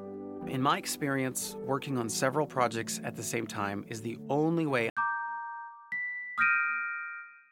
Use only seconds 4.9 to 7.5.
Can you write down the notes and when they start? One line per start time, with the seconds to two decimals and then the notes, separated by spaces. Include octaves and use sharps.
4.97 A#5 D6 G6
5.92 B6
6.38 D#6 F6 G6 A#6 D7 D#7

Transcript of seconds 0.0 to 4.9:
In my experience, working on several projects at the same time is the only way